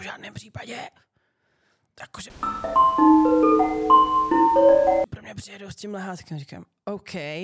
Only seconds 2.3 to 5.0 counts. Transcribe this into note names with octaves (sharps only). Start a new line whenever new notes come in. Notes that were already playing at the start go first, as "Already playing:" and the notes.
E6
E5
C6
D#4
B4
A4
F#5
C6
E4
C#5
D5
F#5